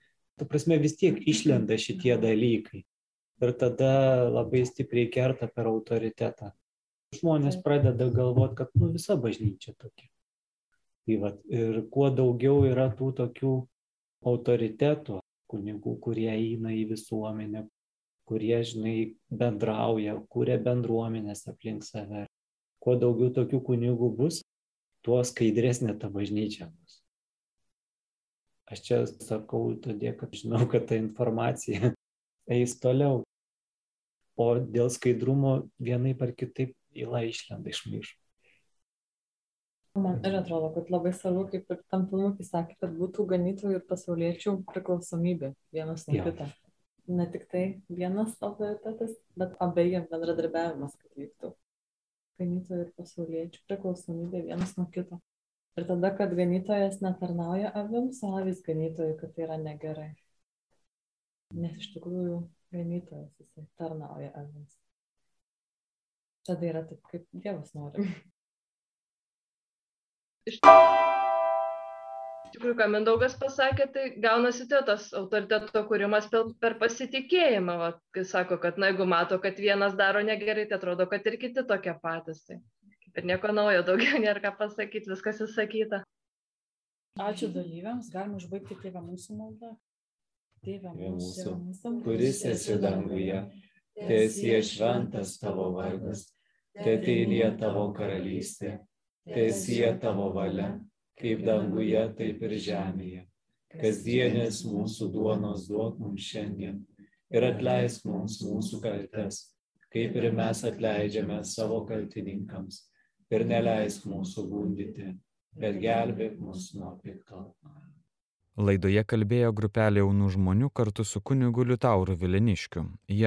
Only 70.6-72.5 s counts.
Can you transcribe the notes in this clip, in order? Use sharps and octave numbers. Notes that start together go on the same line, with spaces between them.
E5 G5 B5 D6